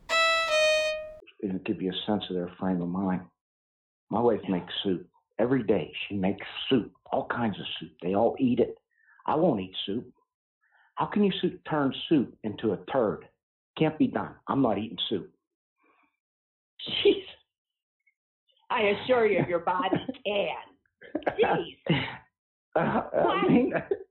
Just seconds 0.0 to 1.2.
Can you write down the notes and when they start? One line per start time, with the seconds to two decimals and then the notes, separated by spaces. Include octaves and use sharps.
0.10 E5
0.50 D#5